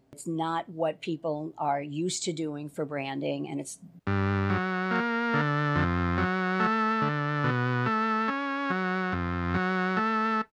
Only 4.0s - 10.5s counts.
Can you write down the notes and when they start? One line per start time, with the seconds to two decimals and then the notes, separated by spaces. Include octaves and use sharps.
4.07 G2
4.50 F#3
4.91 A#3
5.34 D3
5.76 F2
6.18 F#3
6.60 A3
7.02 D3
7.44 B2
7.86 A3
8.28 C#4
8.70 F#3
9.12 F2
9.54 F#3
9.97 A3